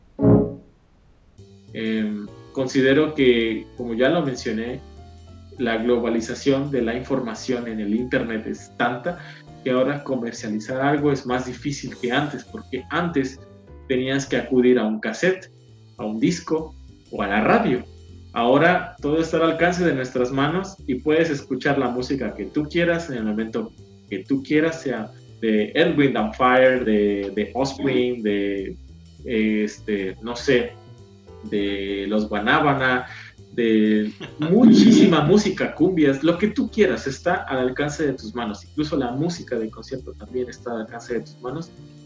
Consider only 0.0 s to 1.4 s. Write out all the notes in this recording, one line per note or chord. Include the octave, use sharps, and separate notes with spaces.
A#1 G#2 D#3 G#3 C#4